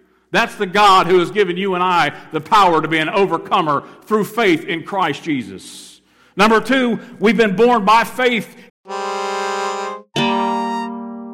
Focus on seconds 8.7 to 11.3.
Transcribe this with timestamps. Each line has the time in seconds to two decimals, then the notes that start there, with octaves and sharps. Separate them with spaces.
8.88 G3 G#3 C5
10.16 G3 A#3 A#5